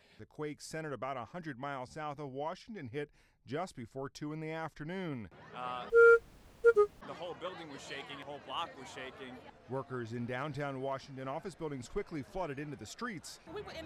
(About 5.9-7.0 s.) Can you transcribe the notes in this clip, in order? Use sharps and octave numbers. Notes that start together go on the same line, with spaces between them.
A#4
A#4
G#4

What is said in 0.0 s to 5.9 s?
The quake centered about 100 miles south of Washington hit just before 2 in the afternoon. Uh,